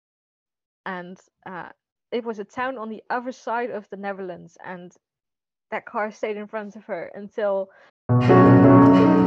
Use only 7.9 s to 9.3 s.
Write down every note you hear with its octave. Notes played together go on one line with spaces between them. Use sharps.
B2
F#3 A3 C#4 F#4
B2
F#3 A3 C#4 F#4
F#3
A3 D#4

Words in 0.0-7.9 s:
And uh, it was a town on the other side of the Netherlands, and that car stayed in front of her until